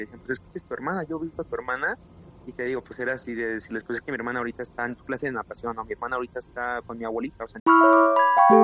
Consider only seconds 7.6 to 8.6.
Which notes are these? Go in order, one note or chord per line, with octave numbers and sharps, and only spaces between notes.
E4 B5 C#6 E6 F6
C#5 E5
D6
B5 G#6
F5 G5 C#6
A3 G4 A4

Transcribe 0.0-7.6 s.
decían, pues es que es tu hermana, yo vi a tu hermana, y te digo, pues era así de decirles, pues es que mi hermana ahorita está en su clase de natación, o mi hermana ahorita está con mi abuelita, o sea,